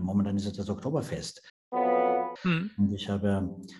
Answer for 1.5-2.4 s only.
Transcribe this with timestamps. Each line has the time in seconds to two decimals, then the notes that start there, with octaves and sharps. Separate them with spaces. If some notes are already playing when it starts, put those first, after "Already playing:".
1.73 F2 F#3 B3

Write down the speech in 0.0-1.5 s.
Momentan ist es das Oktoberfest.